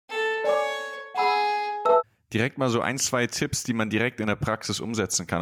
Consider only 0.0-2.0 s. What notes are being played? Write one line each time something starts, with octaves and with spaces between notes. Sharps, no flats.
A4
C#5 D5 G#5 D6
G#4 F#5 B5 E6
B4 E5 A5 E6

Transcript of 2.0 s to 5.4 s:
direkt mal so ein, zwei Tipps, die man direkt in der Praxis umsetzen kann.